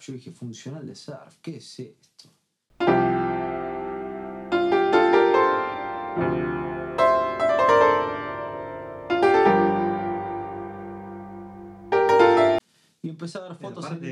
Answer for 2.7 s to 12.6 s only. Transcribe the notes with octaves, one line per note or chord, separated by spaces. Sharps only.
F4
C2 C3 F3 G4
F4
G4
F4 A4
G4 A#4
A4 C5
D2 C3 F3
C5 E5
E5
D5
C5
A#4 D5
A4 C5
F4
G4
A4
G1 G2 F3 G4 A#4
G4 A#4
A#4
F4 A4
E5